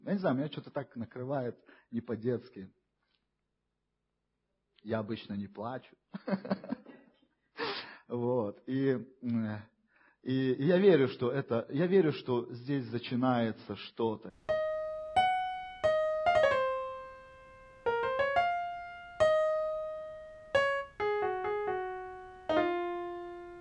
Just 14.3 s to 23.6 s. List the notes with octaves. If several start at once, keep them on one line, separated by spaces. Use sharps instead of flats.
D#5
F#5
D#5
F5
D#5
C#5
C5
A#4
C5
C#5
F5
D#5
C#5
G#4
F#4
G#4
F#4
D#4
F4